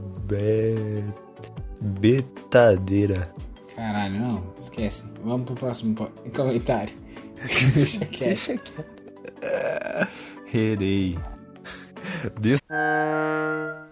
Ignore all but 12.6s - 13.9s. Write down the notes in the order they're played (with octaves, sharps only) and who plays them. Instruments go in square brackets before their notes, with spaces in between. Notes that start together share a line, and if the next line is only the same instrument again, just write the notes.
[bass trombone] D#3 [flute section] F#5 G6 G#6
[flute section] E5 F6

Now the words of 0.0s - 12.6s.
Bet... Betadeira. Caralho, não, esquece. Vamos pro próximo comentário. Deixa quieto. Deixa quieto. Herei. Deus